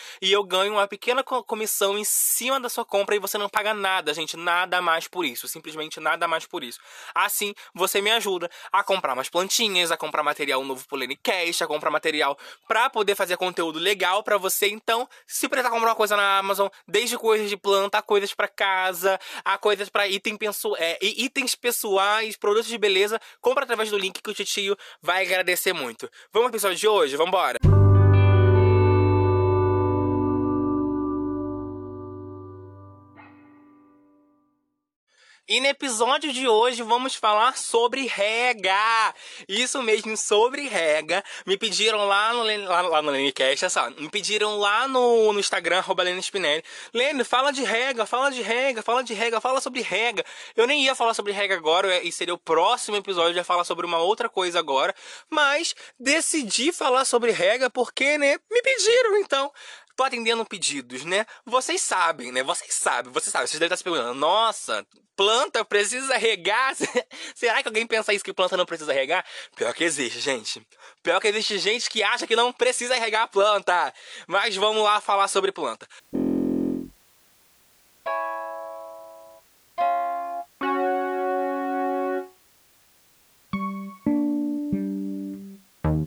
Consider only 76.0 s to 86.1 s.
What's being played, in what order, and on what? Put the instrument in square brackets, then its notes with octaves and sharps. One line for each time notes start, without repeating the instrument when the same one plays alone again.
[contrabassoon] F1
[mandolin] E4 C#5 G#5
C#4 F4
[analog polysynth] C#4 F#4
[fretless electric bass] G3 [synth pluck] C#6
[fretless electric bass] A#3 [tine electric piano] D4
[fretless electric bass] G3
[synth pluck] D#2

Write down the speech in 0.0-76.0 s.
e eu ganho uma pequena comissão em cima da sua compra e você não paga nada, gente, nada mais por isso, simplesmente nada mais por isso. Assim, você me ajuda a comprar mais plantinhas, a comprar material novo pro Lenicast, a comprar material para poder fazer conteúdo legal para você. Então, se precisar comprar uma coisa na Amazon, desde coisas de planta, a coisas para casa, a coisas para item é, itens pessoais, produtos de beleza, compra através do link que o tio vai agradecer muito. Vamos ao episódio de hoje? Vambora! E no episódio de hoje vamos falar sobre rega. Isso mesmo, sobre rega. Me pediram lá no, lá, lá no Lenicast, só, me pediram lá no, no Instagram, arroba Lene Spinelli. Lene, fala de rega, fala de rega, fala de rega, fala sobre rega. Eu nem ia falar sobre rega agora, e seria o próximo episódio, ia falar sobre uma outra coisa agora. Mas decidi falar sobre rega porque, né, me pediram, então tô atendendo pedidos, né? Vocês sabem, né? Vocês sabem, vocês sabem. Vocês devem estar se perguntando, nossa, planta precisa regar? Será que alguém pensa isso que planta não precisa regar? Pior que existe, gente. Pior que existe gente que acha que não precisa regar a planta. Mas vamos lá falar sobre planta.